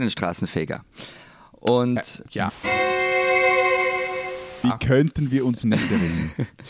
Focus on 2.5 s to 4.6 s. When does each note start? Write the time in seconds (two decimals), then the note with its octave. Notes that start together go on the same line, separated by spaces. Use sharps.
2.64 F#4 C5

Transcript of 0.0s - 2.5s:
Den Straßenfeger. Und äh, ja.